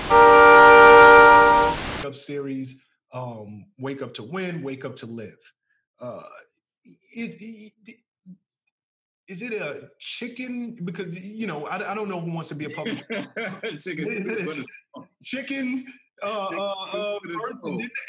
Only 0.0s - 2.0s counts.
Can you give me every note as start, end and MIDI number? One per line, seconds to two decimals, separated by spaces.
0.10 1.69 62
0.10 1.69 67
0.10 1.69 70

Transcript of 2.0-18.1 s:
Up series, um, Wake Up to Win, Wake Up to Live. Uh, it, it, is it a chicken? Because you know, I, I don't know who wants to be a public. chicken. Is it a chicken? Uh, chicken uh, uh, first and then the